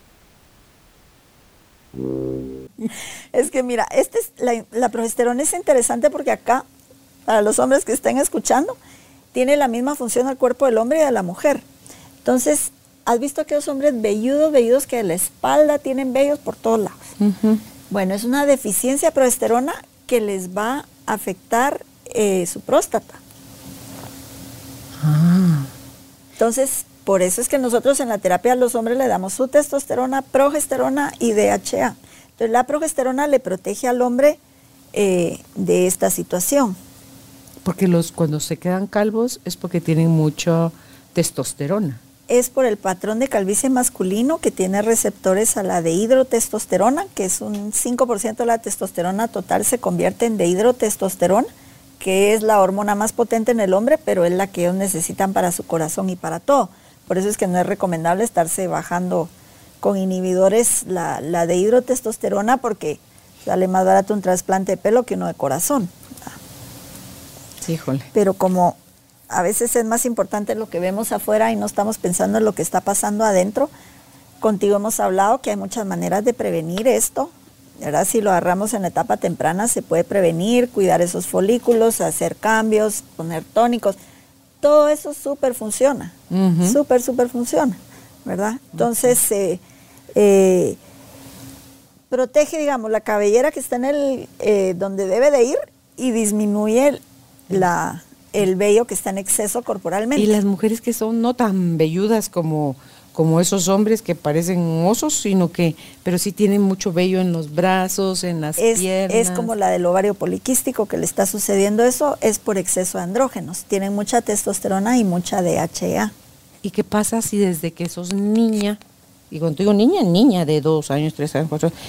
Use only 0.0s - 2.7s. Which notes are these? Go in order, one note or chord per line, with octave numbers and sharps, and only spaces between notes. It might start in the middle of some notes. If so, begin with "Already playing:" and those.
C2